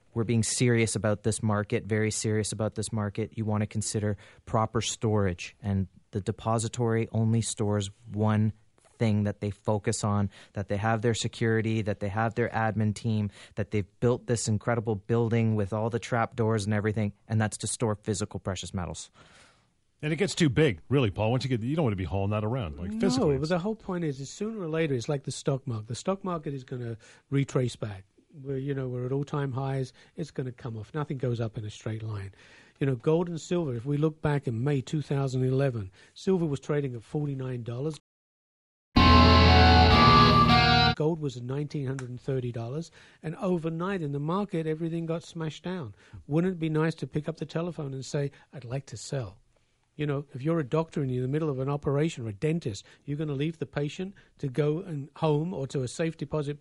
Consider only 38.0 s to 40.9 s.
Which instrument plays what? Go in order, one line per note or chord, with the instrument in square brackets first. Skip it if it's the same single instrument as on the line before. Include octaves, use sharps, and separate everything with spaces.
[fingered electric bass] B1 E2 B3 [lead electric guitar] A3 C#4 [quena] C6
[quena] F#5
[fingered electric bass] A#1 D#2 [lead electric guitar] B2 G#3 [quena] D6
[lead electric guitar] A#3 [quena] F#5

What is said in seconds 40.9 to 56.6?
gold was at $1,930, and overnight in the market, everything got smashed down. Wouldn't it be nice to pick up the telephone and say, I'd like to sell? You know, if you're a doctor and you're in the middle of an operation or a dentist, you're going to leave the patient to go and home or to a safe deposit